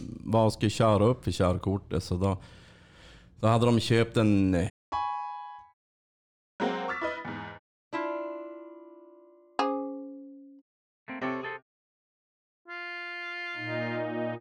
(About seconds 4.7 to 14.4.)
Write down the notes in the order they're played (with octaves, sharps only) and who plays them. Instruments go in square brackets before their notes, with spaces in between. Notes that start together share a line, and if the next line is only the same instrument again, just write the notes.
[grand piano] G#5 B5 C#6
[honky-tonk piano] F#3 G#3 A#3 C4 C5 F#5
C#6 D6 E6 F6 A6 B6
E4 B4 D#5
E2 G#2
[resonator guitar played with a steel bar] D4 E4 F4
[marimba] C#4 C5 D6 [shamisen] G#4
[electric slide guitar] A3 A#3 C4
[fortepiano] C3 [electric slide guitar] C4 A4 C#5
[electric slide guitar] G#4 A4 C5
[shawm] F4
[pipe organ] A#2 D#4